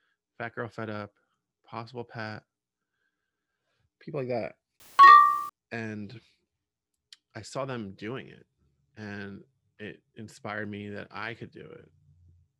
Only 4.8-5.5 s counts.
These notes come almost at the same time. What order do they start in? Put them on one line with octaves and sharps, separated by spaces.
C#6 A#6 D6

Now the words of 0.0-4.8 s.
Fat Girl Fed Up, Possible Pat, people like that.